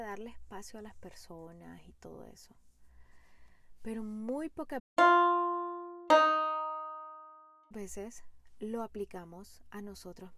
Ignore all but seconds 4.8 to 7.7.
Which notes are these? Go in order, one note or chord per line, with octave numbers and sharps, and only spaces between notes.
F4
D#4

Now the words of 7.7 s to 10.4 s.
veces lo aplicamos a nosotros